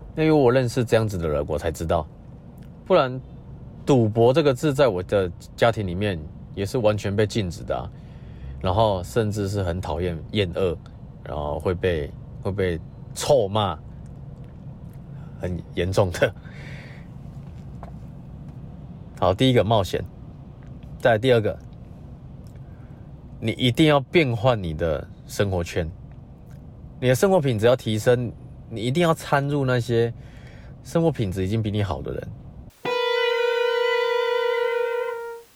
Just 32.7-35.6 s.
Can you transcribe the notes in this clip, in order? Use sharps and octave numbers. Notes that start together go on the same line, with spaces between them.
A#4 B4